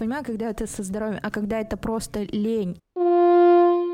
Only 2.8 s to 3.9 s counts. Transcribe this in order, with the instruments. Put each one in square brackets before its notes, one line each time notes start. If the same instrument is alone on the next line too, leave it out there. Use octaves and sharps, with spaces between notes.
[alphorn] F4